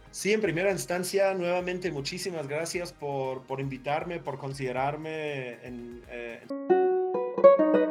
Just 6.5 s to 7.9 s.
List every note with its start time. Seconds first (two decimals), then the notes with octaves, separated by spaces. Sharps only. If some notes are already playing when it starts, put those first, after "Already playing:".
Already playing: C#4
6.70 F#4
7.14 B4
7.38 B4
7.44 C#5
7.59 D#4
7.74 B4 D#5